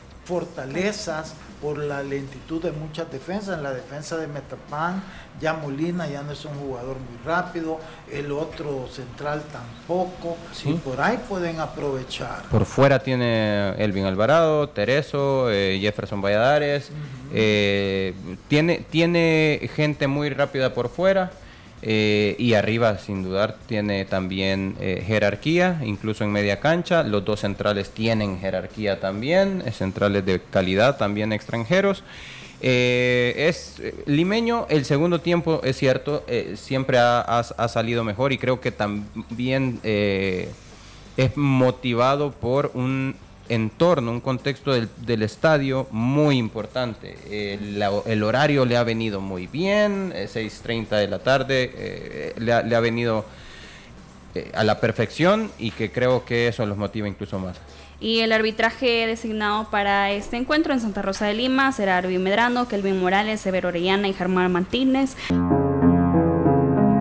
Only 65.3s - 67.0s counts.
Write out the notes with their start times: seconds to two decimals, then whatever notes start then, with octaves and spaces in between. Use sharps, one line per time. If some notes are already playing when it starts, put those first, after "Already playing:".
Already playing: F2
65.50 C#3
65.82 F2
66.14 E3
66.45 C#3
66.77 G#3